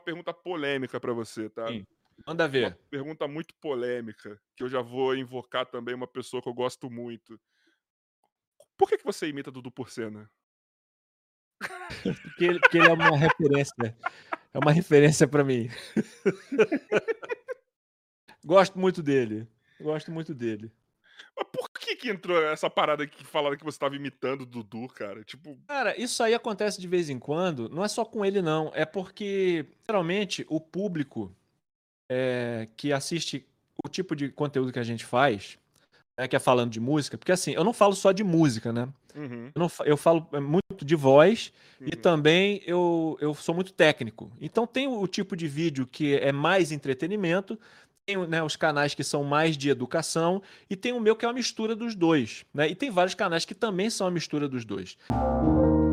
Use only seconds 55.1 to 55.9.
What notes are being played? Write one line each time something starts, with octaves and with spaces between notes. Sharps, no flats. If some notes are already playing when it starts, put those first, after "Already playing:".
Already playing: C2 A#2
C5
D#3
D#2
C5
A#4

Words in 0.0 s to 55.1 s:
pergunta polêmica para você, tá? Sim. Manda ver. Uma pergunta muito polêmica, que eu já vou invocar também uma pessoa que eu gosto muito. Por que, que você imita Dudu Porcena? porque, ele, porque ele é uma referência. É uma referência para mim. Gosto muito dele. Gosto muito dele. Mas por que que entrou essa parada que falaram que você tava imitando o Dudu, cara? Tipo, Cara, isso aí acontece de vez em quando, não é só com ele, não. É porque, geralmente, o público é, que assiste o tipo de conteúdo que a gente faz, né, que é falando de música, porque assim, eu não falo só de música, né? uhum, Eu, não eu falo é, muito de voz e uhum. também eu, eu sou muito técnico. Então tem o tipo de vídeo que é mais entretenimento, tem né, os canais que são mais de educação e tem o meu que é uma mistura dos dois. Né? E tem vários canais que também são a mistura dos dois.